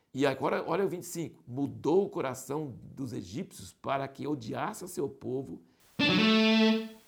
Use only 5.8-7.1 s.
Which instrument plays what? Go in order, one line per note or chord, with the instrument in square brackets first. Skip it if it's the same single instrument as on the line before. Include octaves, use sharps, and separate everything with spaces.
[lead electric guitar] D4
F#3
A3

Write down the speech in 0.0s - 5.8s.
E agora, olha o 25: mudou o coração dos egípcios para que odiasse seu povo